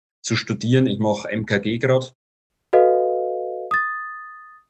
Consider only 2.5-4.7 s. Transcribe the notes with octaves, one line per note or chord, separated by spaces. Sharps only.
F#4 A4 B4 D#5 F5
D#6 A6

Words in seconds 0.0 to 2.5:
zu studieren. Ich mache MKG gerade.